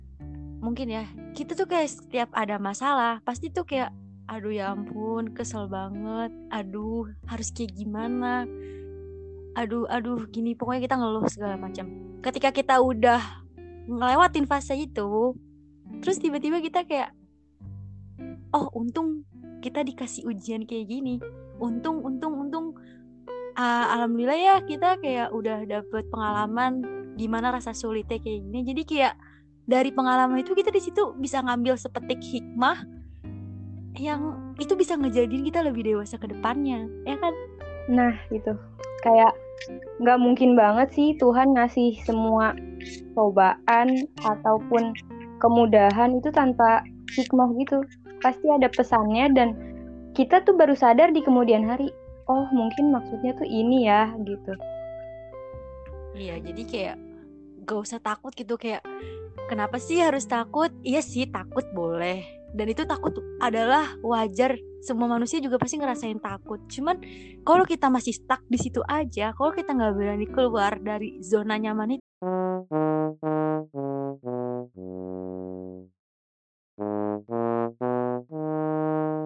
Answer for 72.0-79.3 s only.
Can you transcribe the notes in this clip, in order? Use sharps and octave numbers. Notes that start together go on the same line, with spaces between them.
F#3
D#3
D#3
C#3
B2
F#2
G#2
A#2
B2
D#3